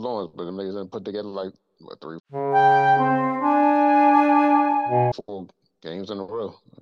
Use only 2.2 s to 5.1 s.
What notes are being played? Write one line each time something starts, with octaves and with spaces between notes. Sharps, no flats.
C#3
G5
C4
D4 G#5
B2